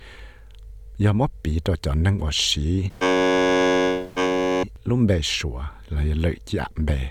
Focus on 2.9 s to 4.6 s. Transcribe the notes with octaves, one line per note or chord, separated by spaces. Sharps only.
F#2
F#2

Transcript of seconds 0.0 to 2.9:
ยามอปีตัวจอนั่งอชี